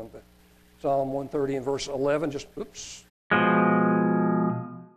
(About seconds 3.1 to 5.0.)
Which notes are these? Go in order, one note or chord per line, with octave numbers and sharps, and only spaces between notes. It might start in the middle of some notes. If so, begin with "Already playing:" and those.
B2 F3 G#3